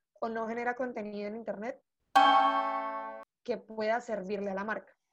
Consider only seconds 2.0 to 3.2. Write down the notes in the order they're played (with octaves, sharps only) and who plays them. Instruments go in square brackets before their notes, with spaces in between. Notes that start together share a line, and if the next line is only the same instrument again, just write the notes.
[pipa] A3 C#4 C#5 G5